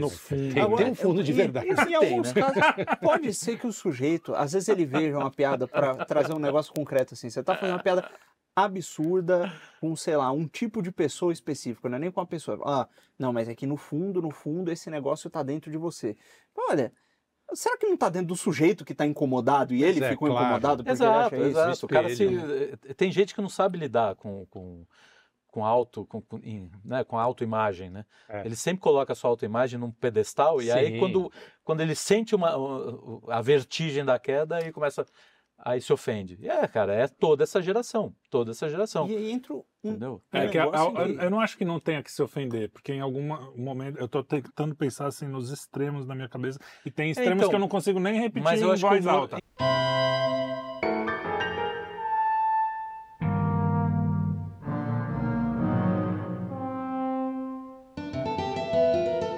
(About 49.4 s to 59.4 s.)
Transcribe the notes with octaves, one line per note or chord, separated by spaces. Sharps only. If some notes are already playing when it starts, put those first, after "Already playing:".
C3 C5 E5 B5
A3 E4 F#4 A#4 C#7
D6 G6 A6
F2 G#4
G6 A#6 F7
G#4 A#4
A5
G2 D#3 E3 A#3
A#2 D3 F3
B1 A#3
G#2 B2 D#3 F3 F#3
C4
D4
C3
A4
G4
E5
B3
F4
A#4
A4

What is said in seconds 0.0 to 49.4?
No fundo. Tem, Agora, tem um fundo de verdade. e, em Tem, alguns né? casos, pode ser que o sujeito, às vezes ele veja uma piada para trazer um negócio concreto assim. Você tá fazendo uma piada absurda com, sei lá, um tipo de pessoa específica, não é nem com uma pessoa. Ah, não, mas é que no fundo, no fundo, esse negócio tá dentro de você. Olha, será que não tá dentro do sujeito que tá incomodado e ele é, ficou claro. incomodado porque Exato, ele acha exato. isso? o cara se, espelho. eh, tem gente que não sabe lidar com, com, com auto, com, com, né, com a autoimagem, né? É. Ele sempre coloca a sua autoimagem num pedestal e aí quando, quando ele sente uma, a vertigem da queda, aí começa aí se ofende. É, cara, é toda essa geração, toda essa geração, E entra um, entendeu? É que a- a- que- eu não acho que não tenha que se ofender, porque em algum momento eu tô tentando pensar assim nos extremos da minha cabeça e tem extremos então, que eu não consigo nem repetir Mas eu em acho que o voz humor, alta.